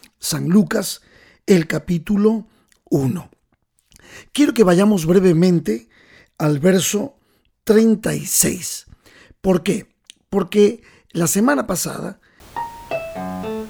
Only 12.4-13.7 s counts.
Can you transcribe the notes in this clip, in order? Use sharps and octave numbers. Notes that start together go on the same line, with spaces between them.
A#5
E5
F#2
A3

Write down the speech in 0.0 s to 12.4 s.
San Lucas, el capítulo 1. Quiero que vayamos brevemente al verso 36. ¿Por qué? Porque la semana pasada